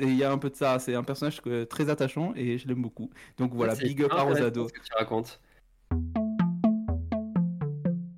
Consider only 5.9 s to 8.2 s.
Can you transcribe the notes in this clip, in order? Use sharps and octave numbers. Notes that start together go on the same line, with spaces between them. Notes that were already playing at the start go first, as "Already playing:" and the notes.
E2
A3
F3
A3
E2
A3
F3
D3
F3